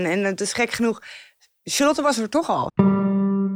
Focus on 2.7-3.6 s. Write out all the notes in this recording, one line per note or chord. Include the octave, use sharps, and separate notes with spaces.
G3